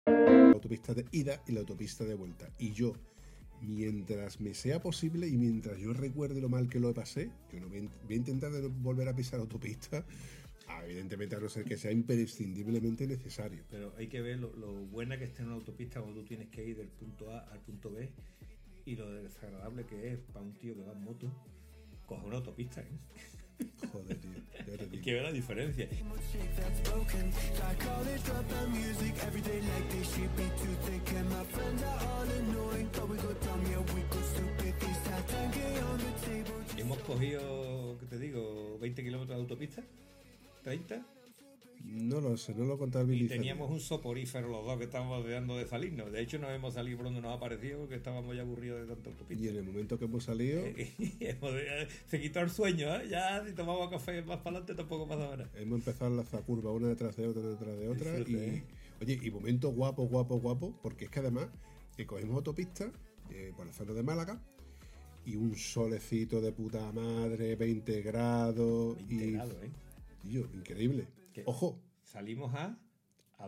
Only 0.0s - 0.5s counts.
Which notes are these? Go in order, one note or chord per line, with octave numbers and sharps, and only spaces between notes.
A#3 D4
C4 E4